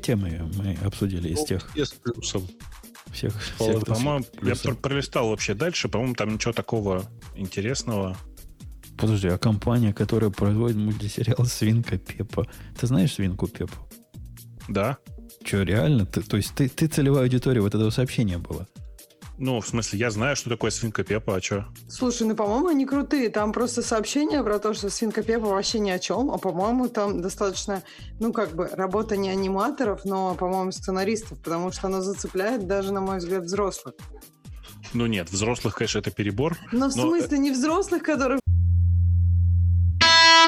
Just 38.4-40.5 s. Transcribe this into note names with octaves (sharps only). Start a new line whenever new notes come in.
F2
E4